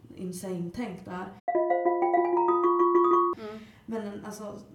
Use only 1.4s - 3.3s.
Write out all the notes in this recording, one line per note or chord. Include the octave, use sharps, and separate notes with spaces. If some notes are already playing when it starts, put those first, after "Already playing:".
F5
F4 D#5
C5 F5
F4 F5
F4 G5
F5
F4
G#5
F4 A#5
F4 D#6
F4 C#6
F4 C#6
F4 C#6
D#6
F4 C#6